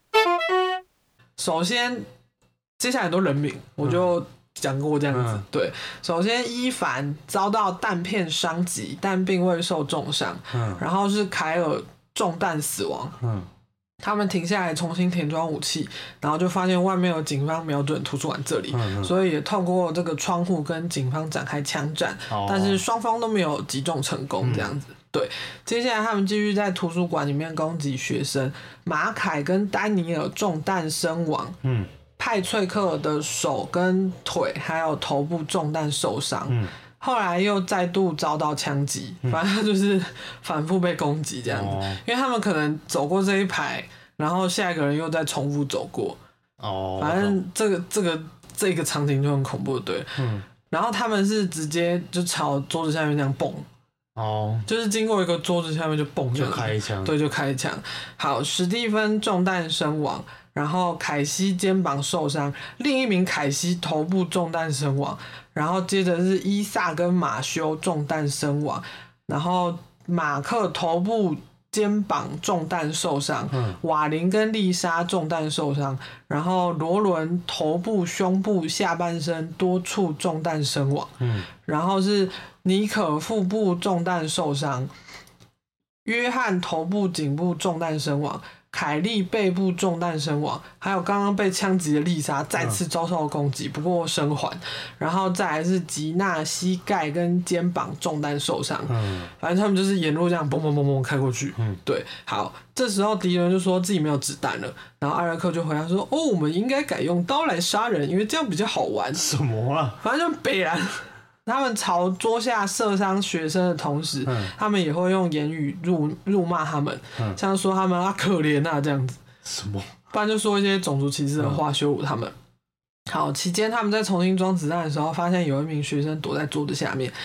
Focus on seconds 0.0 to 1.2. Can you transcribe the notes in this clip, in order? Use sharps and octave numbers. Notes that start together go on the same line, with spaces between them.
A4
F4
E5
F#4